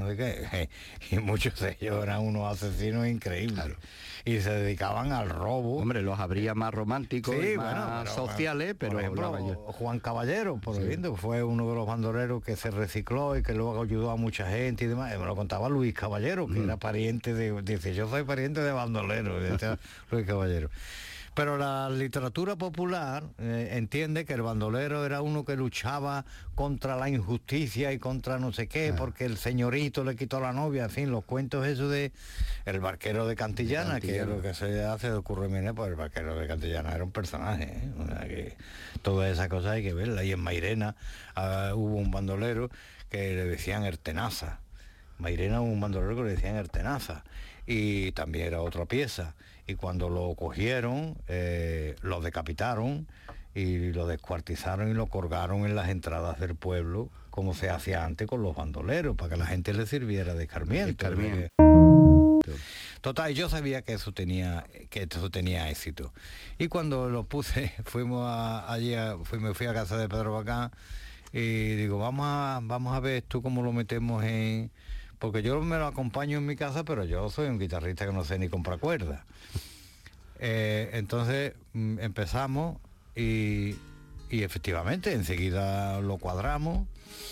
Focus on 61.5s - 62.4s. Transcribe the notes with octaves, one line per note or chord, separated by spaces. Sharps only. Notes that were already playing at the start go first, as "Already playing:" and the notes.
D#2 D#4
E3
C#3
D#2